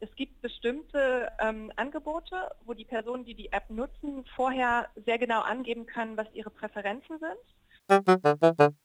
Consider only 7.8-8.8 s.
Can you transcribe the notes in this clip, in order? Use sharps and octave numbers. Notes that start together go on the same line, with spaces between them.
G3
F#3
D3
E3
D3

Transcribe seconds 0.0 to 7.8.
Es gibt bestimmte ähm, Angebote, wo die Personen, die die App nutzen, vorher sehr genau angeben können, was ihre Präferenzen sind.